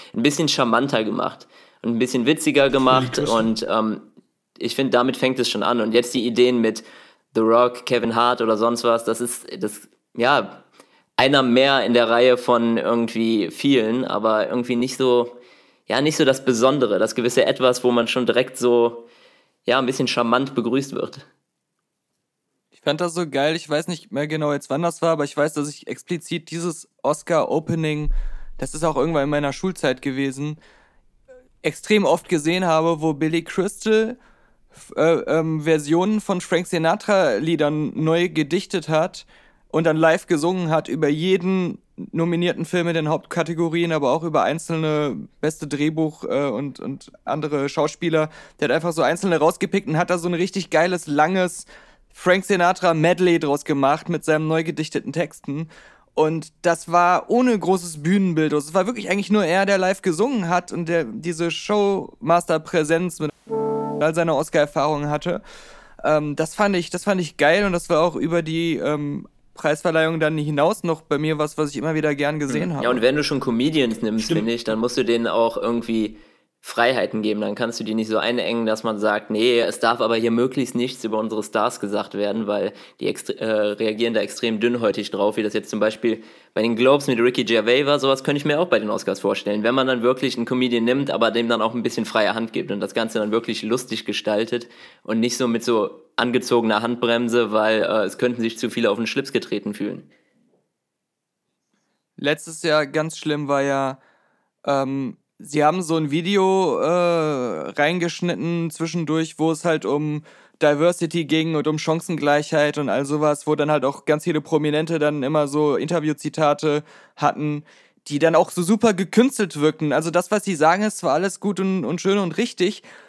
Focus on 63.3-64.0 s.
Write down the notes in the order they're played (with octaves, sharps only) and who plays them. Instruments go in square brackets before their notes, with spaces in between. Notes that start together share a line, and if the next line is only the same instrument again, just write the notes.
[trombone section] D3 A3 C4 A4